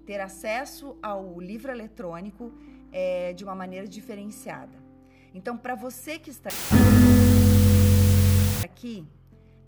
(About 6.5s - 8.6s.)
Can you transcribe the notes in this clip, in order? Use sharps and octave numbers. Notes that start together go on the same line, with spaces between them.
F#1 G#2 B2 B3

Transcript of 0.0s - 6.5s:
ter acesso ao livro eletrônico é, de uma maneira diferenciada. Então, para você que está